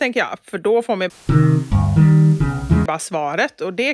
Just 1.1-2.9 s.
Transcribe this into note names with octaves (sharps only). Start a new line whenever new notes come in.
C3 D#3
D2 G2
D#3 G3
B1 C#3
E2 C#3 F#3 G#3